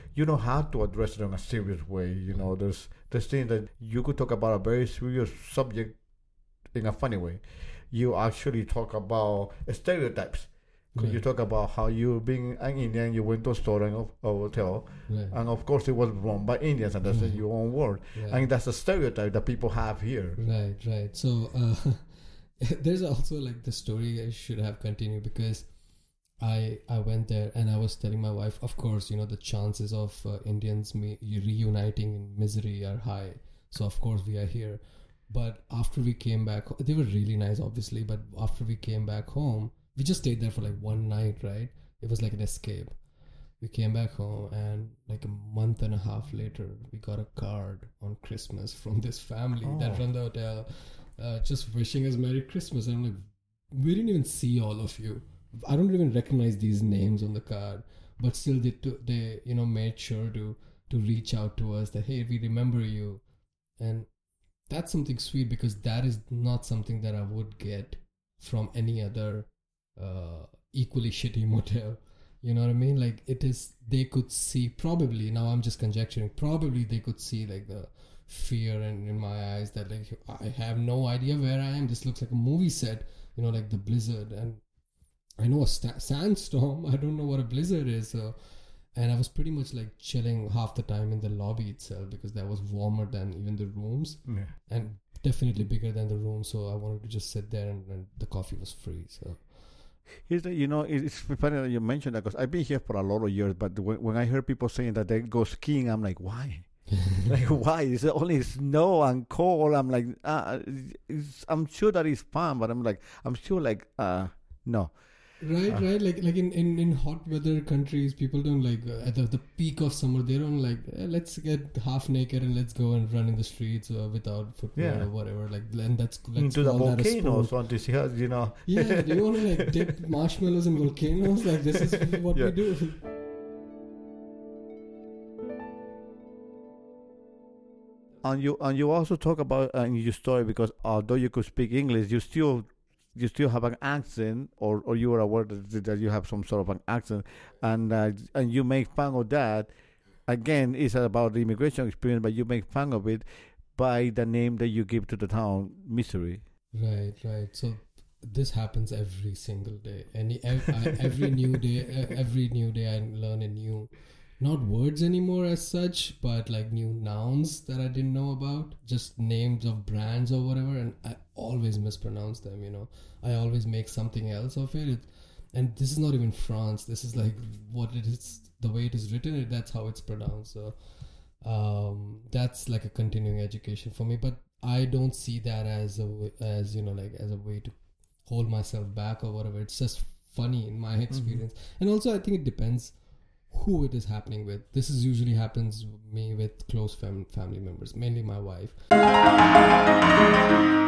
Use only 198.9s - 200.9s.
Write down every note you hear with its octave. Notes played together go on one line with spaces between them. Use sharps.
G#3 F5
C4 G#5
A#5
G#2 F5
A#1 G#5
G#3 F5
C4 G#5
G#2 D#5
A#1
D#5
G#3
C4
G#2